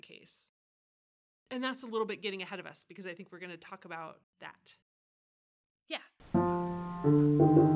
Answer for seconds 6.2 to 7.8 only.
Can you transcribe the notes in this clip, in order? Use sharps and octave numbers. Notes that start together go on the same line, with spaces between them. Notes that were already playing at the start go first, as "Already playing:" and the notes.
F3
D3
D#3
D#3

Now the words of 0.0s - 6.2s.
case. And that's a little bit getting ahead of us because I think we're going to talk about that. Yeah,